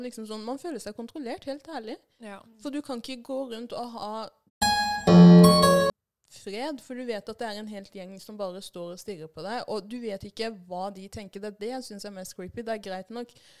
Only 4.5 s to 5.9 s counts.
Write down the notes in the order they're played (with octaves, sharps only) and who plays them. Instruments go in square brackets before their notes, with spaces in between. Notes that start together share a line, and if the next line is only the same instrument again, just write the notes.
[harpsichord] G#5
F2
C#6
C#5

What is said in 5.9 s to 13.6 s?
fred, for du vet at det er en helt gjeng som bare står og stirrer på deg, og du vet ikke hva de tenker. Det er det jeg syns er mest creepy. Det er greit nok